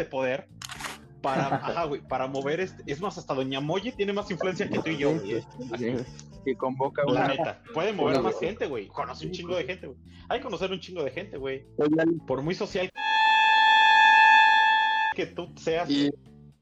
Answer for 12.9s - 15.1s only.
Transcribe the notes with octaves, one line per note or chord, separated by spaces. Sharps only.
G#5 A5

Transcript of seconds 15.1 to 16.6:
que tú seas. y